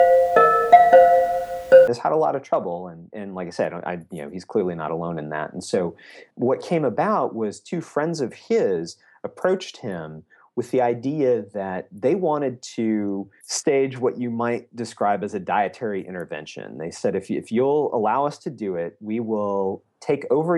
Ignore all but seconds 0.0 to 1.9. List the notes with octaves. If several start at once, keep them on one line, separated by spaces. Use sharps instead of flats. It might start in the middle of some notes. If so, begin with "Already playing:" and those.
Already playing: C5 F5
A#4 D#5
F5
C5 F5
C5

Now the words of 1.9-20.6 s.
has had a lot of trouble and and like I said I you know he's clearly not alone in that and so what came about was two friends of his approached him with the idea that they wanted to stage what you might describe as a dietary intervention. They said, if, you, if you'll allow us to do it, we will take over